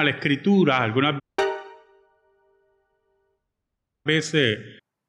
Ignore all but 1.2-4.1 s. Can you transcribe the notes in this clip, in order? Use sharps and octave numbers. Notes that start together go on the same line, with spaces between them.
G4 A4 D#5 A#5 D6 F#6